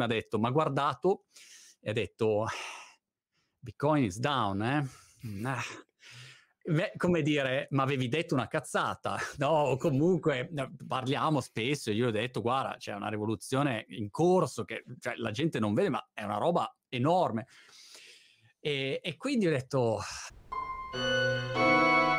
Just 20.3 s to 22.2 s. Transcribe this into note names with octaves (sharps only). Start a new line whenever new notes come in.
C6
B2 C5 F#6
D#3 B3 E4 B4 F#5 C#6